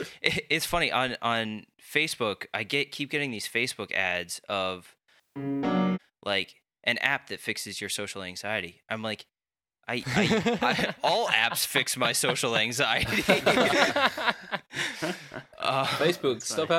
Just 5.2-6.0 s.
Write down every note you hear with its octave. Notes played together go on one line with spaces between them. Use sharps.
C#3
F#3 A#3 D4